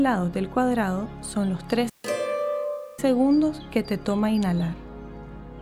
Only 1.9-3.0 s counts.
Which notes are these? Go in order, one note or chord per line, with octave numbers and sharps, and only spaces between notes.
B3 C5 D5